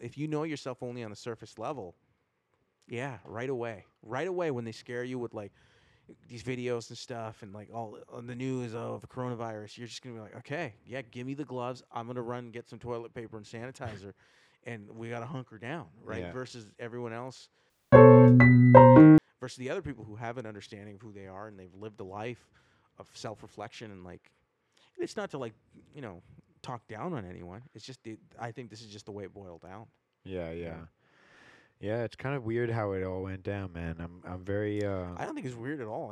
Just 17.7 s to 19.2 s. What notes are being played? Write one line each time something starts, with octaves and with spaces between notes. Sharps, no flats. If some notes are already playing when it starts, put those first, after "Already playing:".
B2 A4 C5 C#5
B6
C5 A#5
D#3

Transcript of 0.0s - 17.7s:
If you know yourself only on a surface level, yeah, right away. Right away when they scare you with like these videos and stuff and like all on the news of coronavirus, you're just gonna be like, okay, yeah, give me the gloves. I'm gonna run get some toilet paper and sanitizer, and we gotta hunker down, right? Yeah. Versus everyone else,